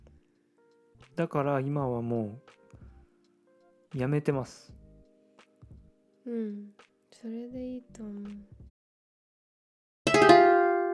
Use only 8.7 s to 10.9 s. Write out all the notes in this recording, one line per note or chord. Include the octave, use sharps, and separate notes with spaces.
E5
G#4
G4
F4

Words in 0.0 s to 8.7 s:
だから今はもうやめてます。うん。それでいいと思う。